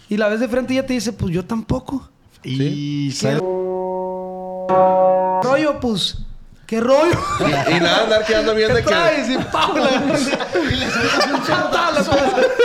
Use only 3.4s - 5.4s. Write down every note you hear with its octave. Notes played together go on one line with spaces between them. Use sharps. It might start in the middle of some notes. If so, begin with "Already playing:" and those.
Already playing: F#3
F#3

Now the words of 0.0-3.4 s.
Y la ves de frente y ella te dice, pues yo tampoco. Y ¿Qué ¿sabes?